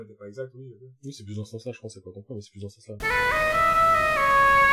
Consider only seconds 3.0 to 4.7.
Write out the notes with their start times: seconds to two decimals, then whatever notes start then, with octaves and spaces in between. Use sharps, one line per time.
3.03 A4
3.10 B4
3.32 D#5
3.53 E5
3.74 E5
3.95 D#5
4.17 C#5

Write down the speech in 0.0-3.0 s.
elle était pas exacte, oui. Oui, c'est plus dans ce sens-là, je crois, c'est pas compris, mais c'est plus dans ce sens-là.